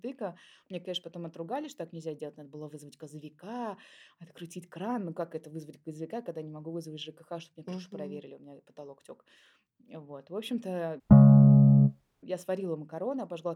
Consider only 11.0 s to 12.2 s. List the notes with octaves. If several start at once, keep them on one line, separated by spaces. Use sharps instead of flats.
C#3 G#3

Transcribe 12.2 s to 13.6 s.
я сварила макароны, обожгла,